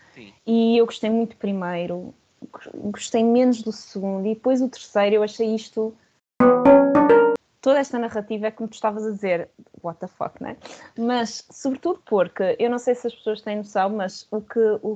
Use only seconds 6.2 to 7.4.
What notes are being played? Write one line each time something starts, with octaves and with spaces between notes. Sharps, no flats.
B3
C#4
D4
A#4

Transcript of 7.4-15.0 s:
Toda esta narrativa é como tu estavas a dizer, what the fuck, né? Mas, sobretudo porque, eu não sei se as pessoas têm noção, mas o que o,